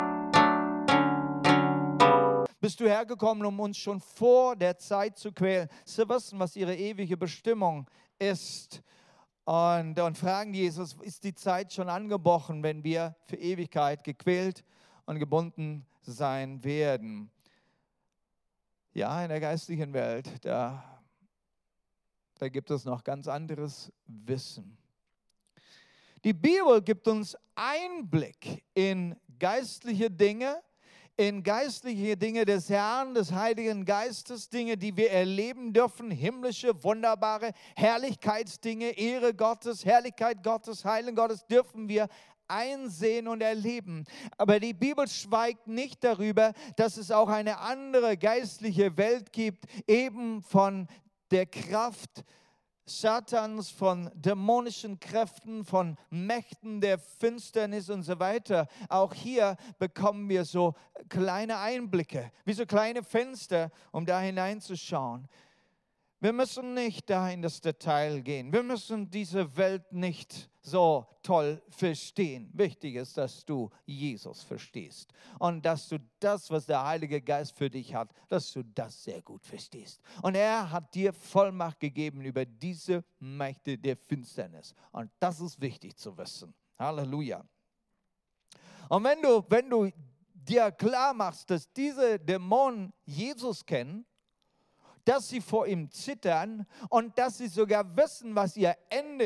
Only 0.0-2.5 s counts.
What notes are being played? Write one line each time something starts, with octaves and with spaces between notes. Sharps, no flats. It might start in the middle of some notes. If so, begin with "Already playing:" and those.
Already playing: F#3 A3 D4
F#3 A3 D4
D3 F#3 C#4
D3 F#3 C#4
C#3 G3 B3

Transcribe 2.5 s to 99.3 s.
Bist du hergekommen, um uns schon vor der Zeit zu quälen? Sie wissen, was ihre ewige Bestimmung ist. Und, und fragen Jesus, ist die Zeit schon angebrochen, wenn wir für Ewigkeit gequält und gebunden sein werden. Ja, in der geistlichen Welt, da, da gibt es noch ganz anderes Wissen. Die Bibel gibt uns Einblick in geistliche Dinge, in geistliche Dinge des Herrn, des Heiligen Geistes, Dinge, die wir erleben dürfen, himmlische, wunderbare Herrlichkeitsdinge, Ehre Gottes, Herrlichkeit Gottes, Heiligen Gottes, dürfen wir einsehen und erleben. Aber die Bibel schweigt nicht darüber, dass es auch eine andere geistliche Welt gibt, eben von der Kraft Satans, von dämonischen Kräften, von Mächten der Finsternis und so weiter. Auch hier bekommen wir so kleine Einblicke, wie so kleine Fenster, um da hineinzuschauen. Wir müssen nicht da in das Detail gehen. Wir müssen diese Welt nicht so toll verstehen. Wichtig ist, dass du Jesus verstehst und dass du das, was der Heilige Geist für dich hat, dass du das sehr gut verstehst. Und er hat dir Vollmacht gegeben über diese Mächte der Finsternis. Und das ist wichtig zu wissen. Halleluja. Und wenn du, wenn du dir klar machst, dass diese Dämonen Jesus kennen, dass sie vor ihm zittern und dass sie sogar wissen, was ihr Ende